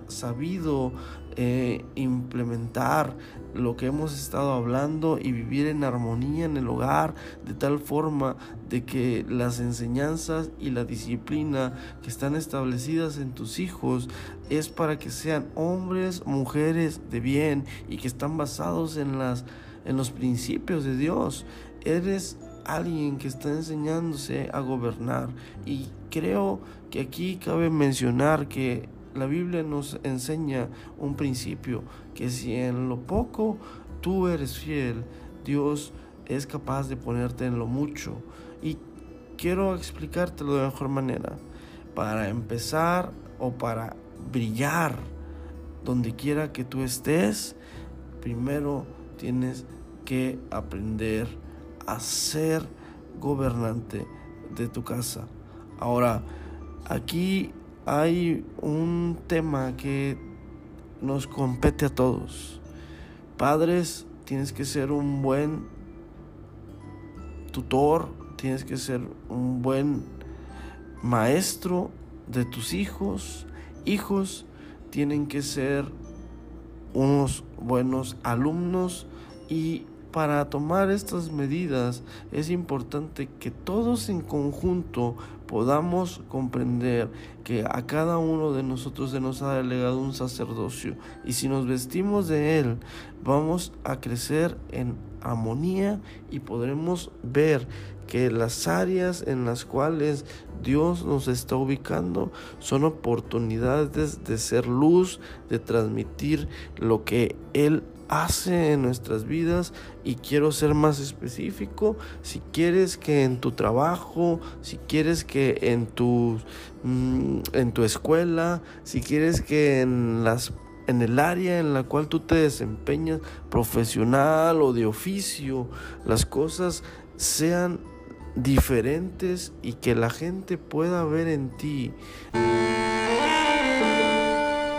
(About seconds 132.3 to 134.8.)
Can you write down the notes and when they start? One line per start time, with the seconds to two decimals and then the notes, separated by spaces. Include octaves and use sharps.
132.34 A#2 A3
133.07 A#3
133.19 D4
133.26 D#4
133.44 D4
133.62 C4
133.80 A3 D4
133.99 A3